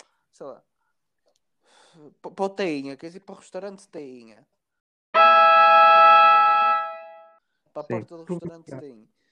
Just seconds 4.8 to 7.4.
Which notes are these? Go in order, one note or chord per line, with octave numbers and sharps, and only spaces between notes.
E5 G#5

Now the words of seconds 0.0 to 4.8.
sei lá, para o Teinha, queres ir para o restaurante Teinha.